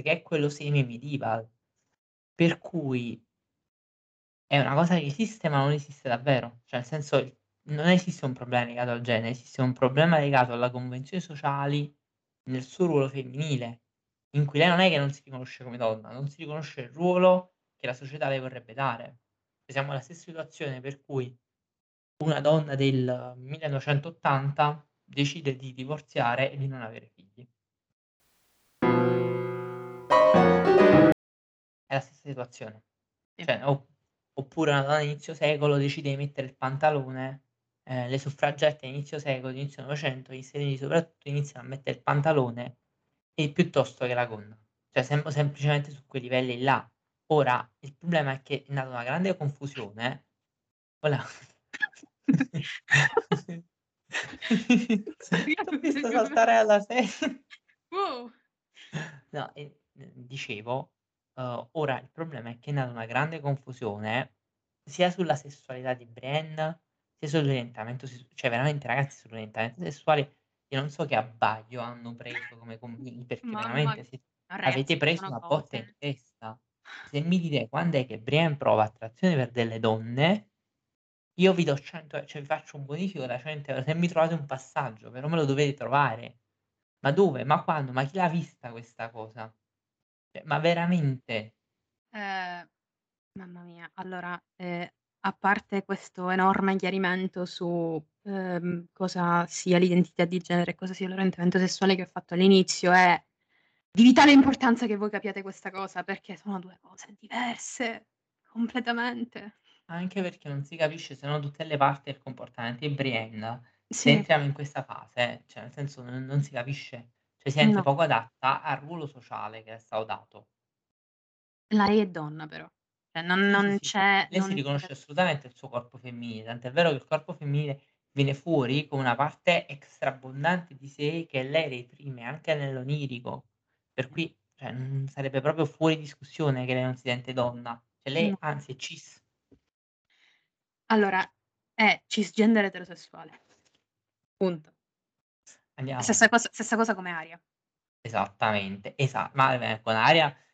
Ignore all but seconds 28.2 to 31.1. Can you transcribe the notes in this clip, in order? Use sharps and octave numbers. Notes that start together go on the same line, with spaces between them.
B2 F3
C5 D#5 B5 C#6
F2 A#3 C#5 F#5
F#4 G4
G3 G#3 D4 B4 D#5
D2 G#2 E3 D#4